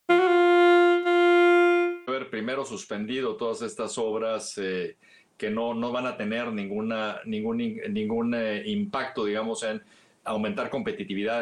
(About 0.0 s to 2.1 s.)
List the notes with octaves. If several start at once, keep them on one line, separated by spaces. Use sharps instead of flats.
F4
F#4
F4
F4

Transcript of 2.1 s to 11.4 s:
haber primero suspendido todas estas obras eh, que no, no van a tener ninguna, ningún, ningún eh, impacto, digamos, en aumentar competitividad